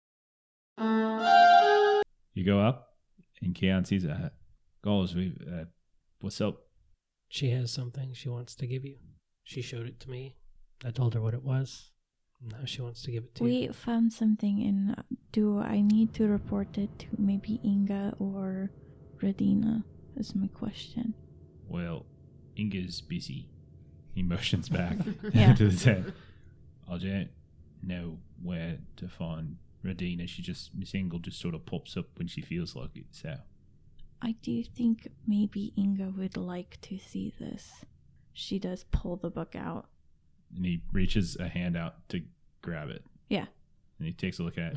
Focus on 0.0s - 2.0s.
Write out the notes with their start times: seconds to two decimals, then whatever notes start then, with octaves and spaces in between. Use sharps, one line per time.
0.78 A3
1.20 F5 G5
1.62 G#4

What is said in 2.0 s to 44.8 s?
You go up, and Keon sees uh, Goals. We, uh, what's up? She has something she wants to give you. She showed it to me. I told her what it was. Now she wants to give it to We you. found something and Do I need to report it to maybe Inga or Radina? Is my question. Well, Inga's busy. He motions back Yeah. to the tent. I don't know where to find Radina. She just Miss Ingle just sort of pops up when she feels like it. So I do think maybe Inga would like to see this. She does pull the book out. and he reaches a hand out to grab it. Yeah. And he takes a look at it.